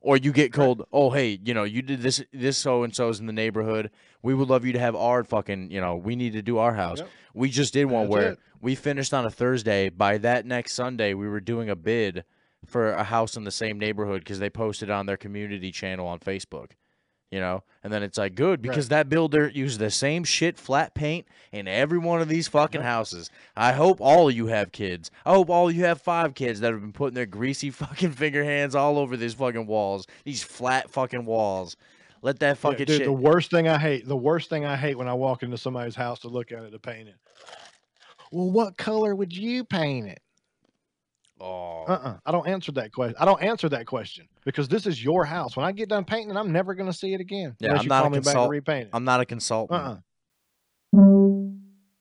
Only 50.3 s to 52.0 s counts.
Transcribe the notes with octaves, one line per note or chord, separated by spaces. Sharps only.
G3